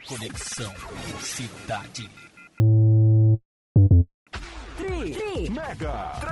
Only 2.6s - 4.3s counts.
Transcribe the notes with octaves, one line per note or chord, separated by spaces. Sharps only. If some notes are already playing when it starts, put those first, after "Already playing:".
Already playing: A2
G2
F2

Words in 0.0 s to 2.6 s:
Conexão Cidade.